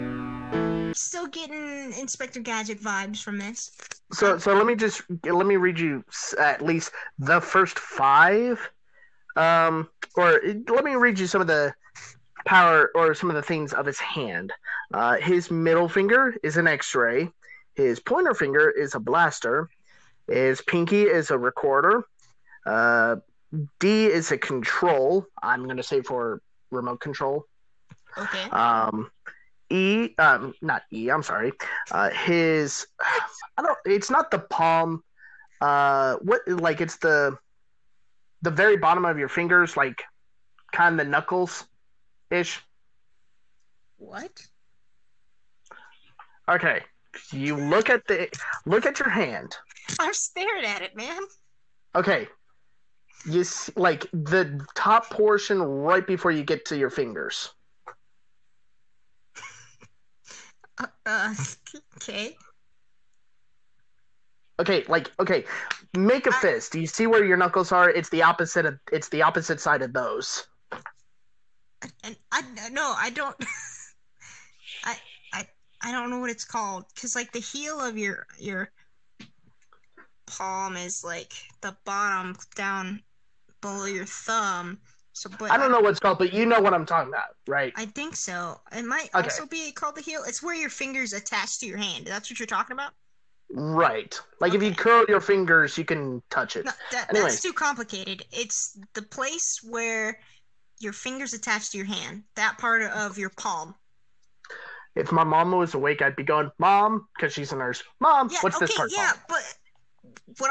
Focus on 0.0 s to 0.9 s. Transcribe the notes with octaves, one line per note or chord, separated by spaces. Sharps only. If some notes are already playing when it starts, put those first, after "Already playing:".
Already playing: B2 B3 D4
E3 A3 E4 A4